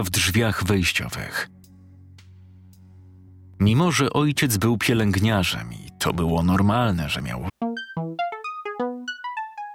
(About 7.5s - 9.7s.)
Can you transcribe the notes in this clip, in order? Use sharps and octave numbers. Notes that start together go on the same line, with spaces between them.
A#3
G6
E3
F5
A4
D#6
G#4
B3
F#6
B5
A5
G#5